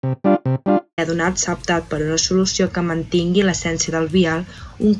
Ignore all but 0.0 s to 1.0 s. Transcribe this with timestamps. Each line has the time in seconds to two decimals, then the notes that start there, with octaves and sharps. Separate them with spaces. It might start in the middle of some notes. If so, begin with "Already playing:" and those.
0.03 C3
0.24 G3 D4 F4
0.46 C3
0.66 G3 D4 F4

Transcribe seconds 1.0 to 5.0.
ha donat, s'ha optat per una solució que mantingui l'essència del vial, un